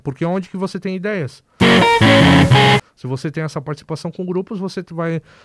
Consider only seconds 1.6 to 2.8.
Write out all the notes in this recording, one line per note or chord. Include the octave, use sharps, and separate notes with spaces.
F#3 A#3
A#4
A2 C#4
F2 C#3
C2 G#4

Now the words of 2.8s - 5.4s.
Se você tem essa participação com grupos, você vai